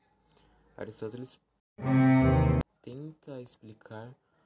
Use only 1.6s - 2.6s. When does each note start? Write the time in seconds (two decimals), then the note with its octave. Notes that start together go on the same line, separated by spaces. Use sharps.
1.85 C3
2.21 D#2 E3